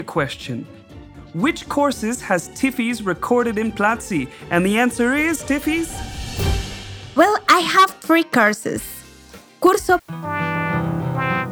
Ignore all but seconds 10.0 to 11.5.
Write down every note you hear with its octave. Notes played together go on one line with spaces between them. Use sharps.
E3 B3
G2 D4
E3 B3
E1
E2 C3 G3
E1
E2 C3 G3
B2 C4
F#3 B3 F#4